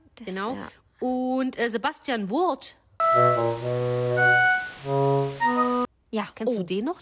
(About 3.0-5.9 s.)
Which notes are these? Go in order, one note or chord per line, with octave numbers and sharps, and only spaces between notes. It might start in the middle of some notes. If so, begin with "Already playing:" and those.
Already playing: E5
B2
A#2
B2
F#5
C#3
B3 A#5
D#5